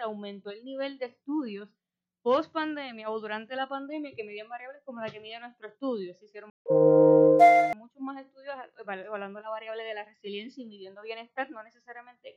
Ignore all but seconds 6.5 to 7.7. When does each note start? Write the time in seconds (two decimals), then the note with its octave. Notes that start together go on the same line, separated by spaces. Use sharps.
6.69 D#3 A#4 C5
7.40 F5